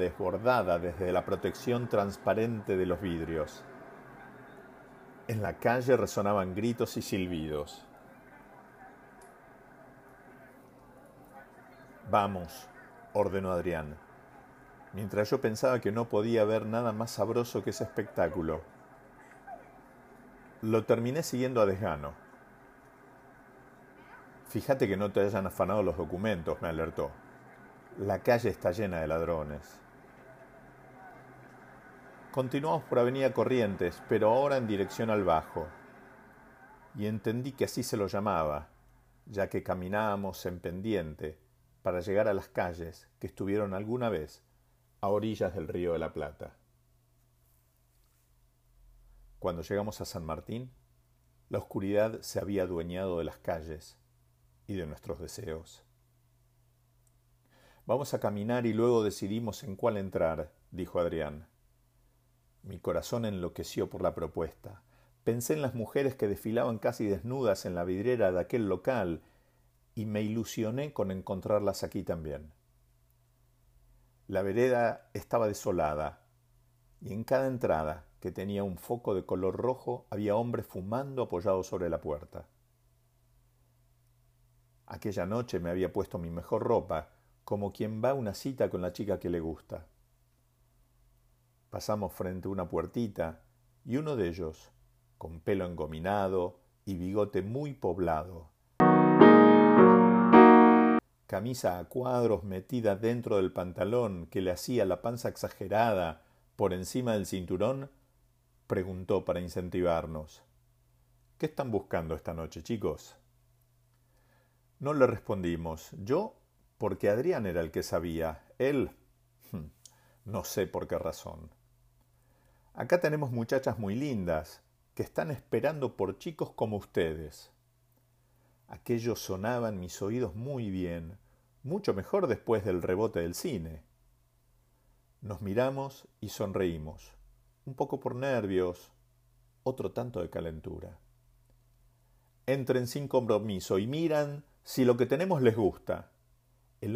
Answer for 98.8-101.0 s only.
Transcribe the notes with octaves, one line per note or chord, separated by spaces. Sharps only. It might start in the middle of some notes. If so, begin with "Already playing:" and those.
Already playing: D#3 F#3 B3 D#4 F#4
A#2 G#3 D#4
A#2 F#3 A#3
A#3 D#4 F#4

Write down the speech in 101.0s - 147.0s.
camisa a cuadros metida dentro del pantalón que le hacía la panza exagerada por encima del cinturón, preguntó para incentivarnos. ¿Qué están buscando esta noche, chicos? No le respondimos. Yo, porque Adrián era el que sabía. Él, no sé por qué razón. Acá tenemos muchachas muy lindas que están esperando por chicos como ustedes. Aquello sonaba en mis oídos muy bien, mucho mejor después del rebote del cine. Nos miramos y sonreímos, un poco por nervios, otro tanto de calentura. Entren sin compromiso y miran si lo que tenemos les gusta. El